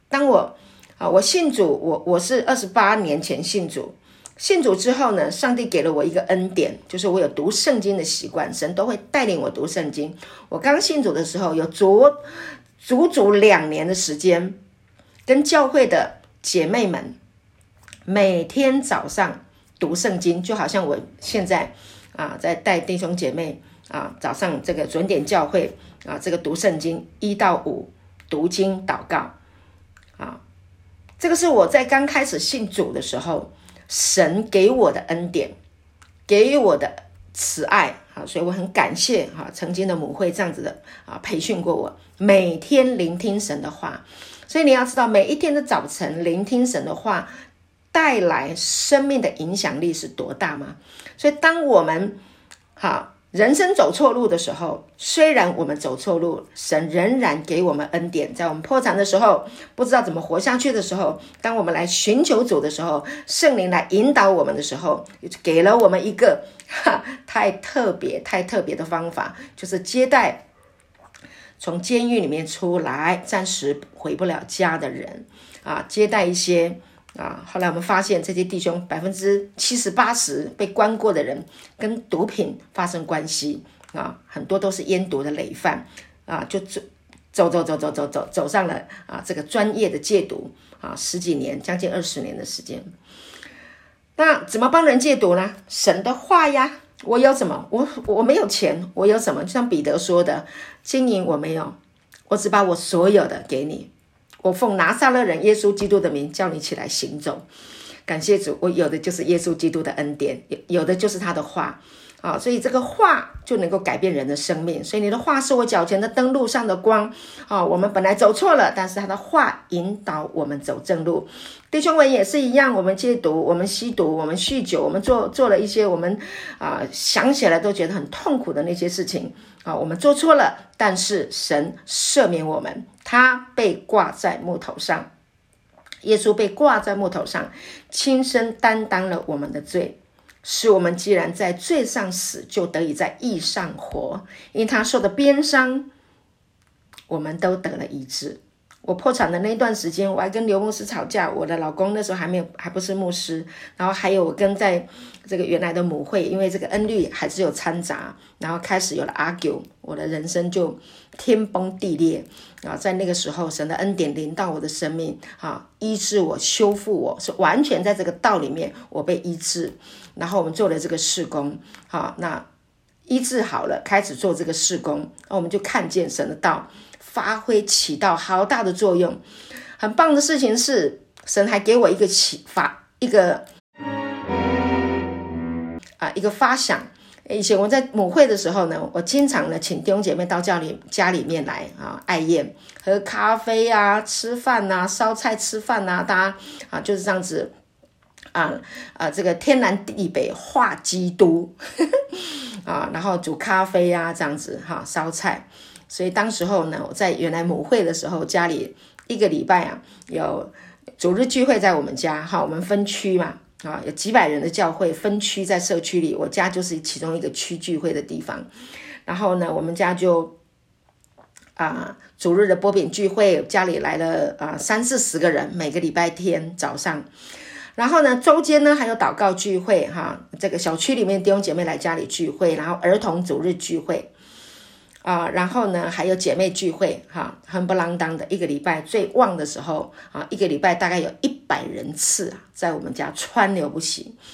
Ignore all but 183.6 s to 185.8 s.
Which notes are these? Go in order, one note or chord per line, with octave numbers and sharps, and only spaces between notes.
G#2 C#4 D4 A#5
F2 E3 G3 B3 A#4
E2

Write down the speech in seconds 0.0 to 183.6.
当我啊，我信主，我我是二十八年前信主。信主之后呢，上帝给了我一个恩典，就是我有读圣经的习惯，神都会带领我读圣经。我刚信主的时候，有足足足两年的时间，跟教会的姐妹们每天早上读圣经，就好像我现在啊在带弟兄姐妹啊早上这个准点教会啊这个读圣经一到五读经祷告，这个是我在刚开始信主的时候。神给我的恩典，给我的慈爱，啊，所以我很感谢哈，曾经的母会这样子的啊培训过我，每天聆听神的话，所以你要知道，每一天的早晨聆听神的话，带来生命的影响力是多大吗？所以当我们哈。人生走错路的时候，虽然我们走错路，神仍然给我们恩典。在我们破产的时候，不知道怎么活下去的时候，当我们来寻求主的时候，圣灵来引导我们的时候，给了我们一个哈太特别、太特别的方法，就是接待从监狱里面出来、暂时回不了家的人啊，接待一些。啊，后来我们发现这些弟兄百分之七十八十被关过的人跟毒品发生关系啊，很多都是烟毒的累犯啊，就走走走走走走走上了啊这个专业的戒毒啊，十几年将近二十年的时间。那怎么帮人戒毒呢？神的话呀，我有什么？我我没有钱，我有什么？就像彼得说的，金银我没有，我只把我所有的给你。我奉拿撒勒人耶稣基督的名叫你起来行走，感谢主，我有的就是耶稣基督的恩典，有有的就是他的话啊，所以这个话就能够改变人的生命。所以你的话是我脚前的灯，路上的光啊。我们本来走错了，但是他的话引导我们走正路。弟兄们也是一样，我们戒毒，我们吸毒，我们酗酒，我们做做了一些我们啊想起来都觉得很痛苦的那些事情啊，我们做错了，但是神赦免我们。他被挂在木头上，耶稣被挂在木头上，亲身担当了我们的罪，使我们既然在罪上死，就得以在义上活。因他受的鞭伤，我们都得了医治。我破产的那段时间，我还跟刘牧师吵架。我的老公那时候还没有，还不是牧师。然后还有我跟在 这个原来的母会，因为这个恩律还是有掺杂，然后开始有了 argue，我的人生就 天崩地裂啊！在那个时候，神的恩典临到我的生命，啊，医治我、修复我，是完全在这个道里面，我被医治。然后我们做了这个事工，好，那医治好了，开始做这个事工，那我们就看见神的道。发挥起到好大的作用，很棒的事情是，神还给我一个启发，一个